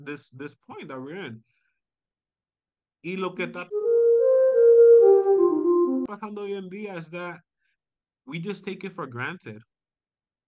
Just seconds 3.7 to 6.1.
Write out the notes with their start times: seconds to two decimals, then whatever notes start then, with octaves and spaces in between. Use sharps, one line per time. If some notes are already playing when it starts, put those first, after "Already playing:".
3.71 G#4
3.83 A#4
4.18 C5
4.53 A#4
4.77 A#4
5.01 G4
5.24 G4
5.37 F4
5.50 D#4
5.62 F4
5.86 C4